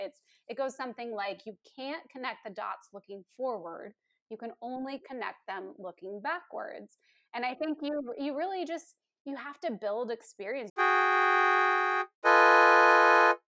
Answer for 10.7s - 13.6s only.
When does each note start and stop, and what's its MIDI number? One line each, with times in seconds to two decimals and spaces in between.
10.78 12.01 66
10.78 12.01 68
10.78 12.01 79
12.25 13.31 65
12.25 13.31 69
12.25 13.31 71
12.25 13.31 75
12.25 13.31 80